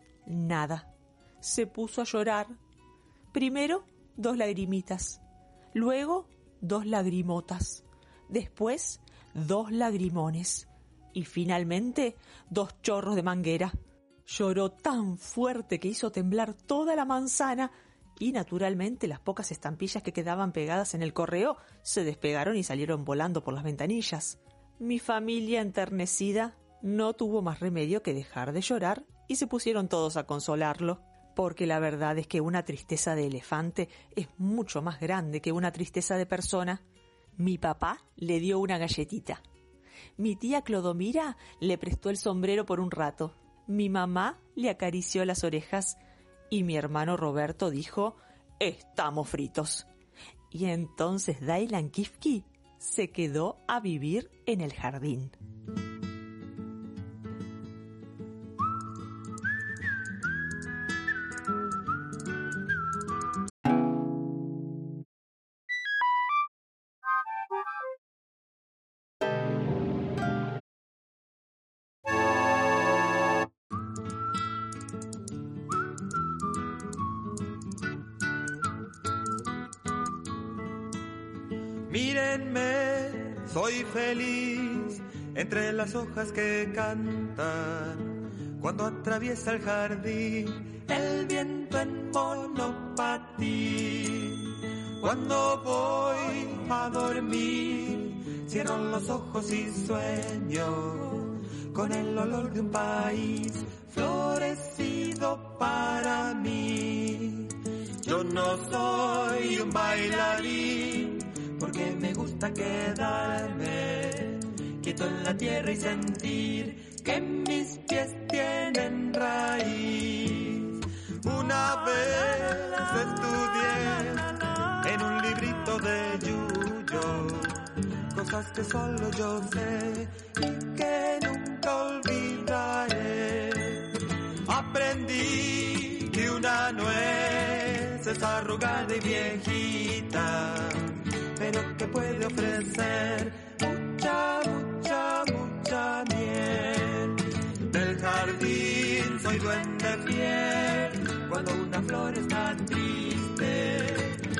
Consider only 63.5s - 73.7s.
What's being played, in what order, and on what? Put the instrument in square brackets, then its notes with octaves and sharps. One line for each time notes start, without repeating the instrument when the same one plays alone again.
[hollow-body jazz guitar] C#3 E3 [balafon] B3
[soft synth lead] B6
G#6
B5
D6
[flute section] G5 C6 D#6 G6
G5 A5
G4 G#5 A#5 D6
G#5 D6 E6 G6
C5
[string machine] B2 D3 G#3 [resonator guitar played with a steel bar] G4 A4 B4 [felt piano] D#5
[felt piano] F#1 D#2
[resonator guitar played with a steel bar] G4 F5
[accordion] F2 A2 C#5 A5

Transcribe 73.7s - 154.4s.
Mírenme, soy feliz entre las hojas que cantan. Cuando atraviesa el jardín el viento en monopatín. Cuando voy a dormir, cierro los ojos y sueño con el olor de un país florecido para mí. Yo no soy un bailarín porque me gusta quedarme quieto en la tierra y sentir que mis pies tienen raíz. Una vez estudié en un librito de Yuyo cosas que solo yo sé y que nunca olvidaré. Aprendí que una nuez es arrugada y viejita, pero que puede ofrecer mucha, mucha, mucha miel. Del jardín soy duende fiel, cuando una flor está triste,